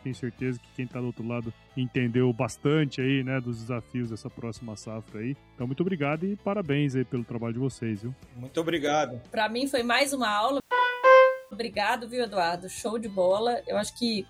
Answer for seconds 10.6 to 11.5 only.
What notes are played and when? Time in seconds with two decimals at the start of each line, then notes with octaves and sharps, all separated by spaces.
10.71 B4
11.04 C5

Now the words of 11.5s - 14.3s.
Obrigado, viu, Eduardo? Show de bola. Eu acho que